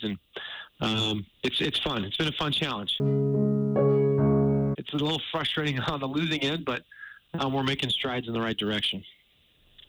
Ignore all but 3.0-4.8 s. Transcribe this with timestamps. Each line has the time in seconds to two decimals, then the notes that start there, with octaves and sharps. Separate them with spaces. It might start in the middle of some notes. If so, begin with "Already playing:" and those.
Already playing: C#3 G#3
3.34 G#3
3.76 C#3 G#4 C#5
4.18 C#2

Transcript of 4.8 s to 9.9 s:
It's a little frustrating on the losing end, but um, we're making strides in the right direction.